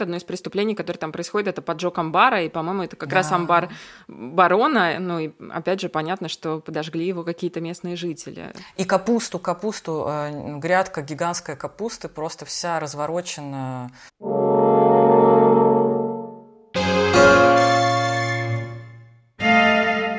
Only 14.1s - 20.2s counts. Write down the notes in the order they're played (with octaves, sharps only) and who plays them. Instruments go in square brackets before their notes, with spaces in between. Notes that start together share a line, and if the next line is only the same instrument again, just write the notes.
[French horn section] C#3 F#3 G#3 A#3 A4
[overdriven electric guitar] F#2 F#3 [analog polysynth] G#4 C5
[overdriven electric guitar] A#2 [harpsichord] C#4 F4
[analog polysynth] C#6 A6 C7
[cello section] G3 A3 A4 D#5 F5